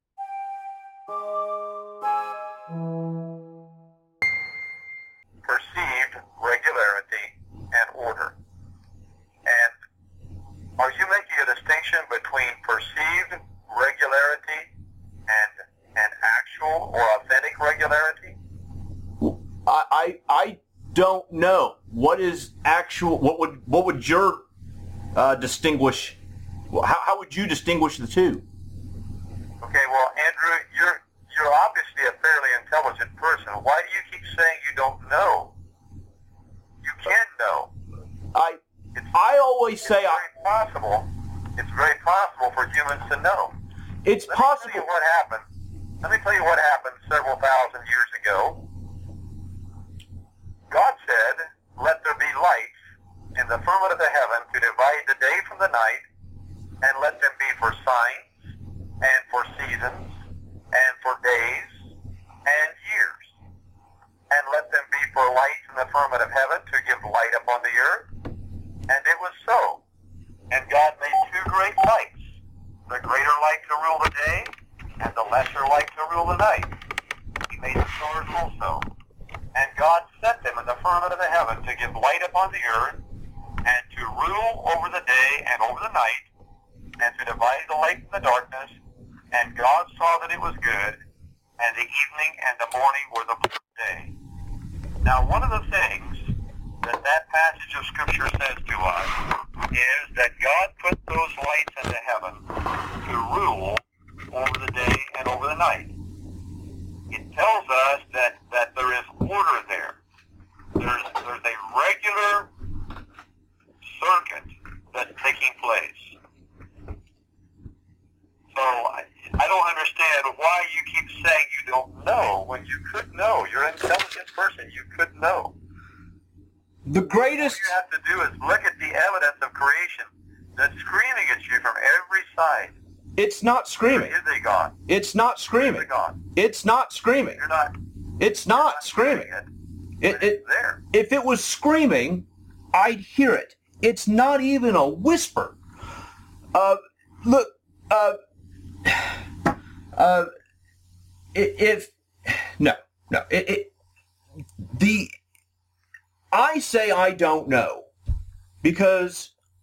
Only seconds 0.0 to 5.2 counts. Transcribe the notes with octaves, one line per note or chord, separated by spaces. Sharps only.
G5
G#3 D6
C5 G#5 D6 E6
E3
C7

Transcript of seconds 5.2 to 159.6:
Perceived regularity and order. And are you making a distinction between perceived regularity and and actual or authentic regularity? I, I I don't know what is actual. What would what would your uh, distinguish? How, how would you distinguish the two? Okay, well, Andrew, you're you're obviously a fairly intelligent person. Why do you keep saying you don't know? You can know. I I always It's say very I, possible. It's very possible for humans to know. it's Let me tell possible. you what happened. Let me tell you what happened several thousand years ago. God said, "Let there be lights in the firmament of the heaven to divide the day from the night, and let them be for signs and for seasons and for days and years, and let them be for lights in the firmament of heaven to give light upon the earth." And it was so. And God made two great lights, the greater light to rule the day, and the lesser light to rule the night. He made the stars also. And God set them in the firmament of the heaven to give light upon the earth, and to rule over the day and over the night, and to divide the light from the darkness. And God saw that it was good, and the evening and the morning were the fourth day. Now, one of the things that that passage of Scripture says to us is that God put those lights into heaven to rule over the day and over the night. It tells us that, that there is order there. There's, there's a regular circuit that's taking place. So I, I don't understand why you keep saying you don't know when you could know. You're an intelligent person. You could know. The All greatest. you have to do is look at the evidence of creation that's screaming at you from every side. Not screaming. Is a God? It's not Is screaming. It's not screaming. You're not. It's you're not screaming. it. It, it, there. if it was screaming, I'd hear it. It's not even a whisper. Uh, look, uh, uh, if no, no, it, it the I say I don't know because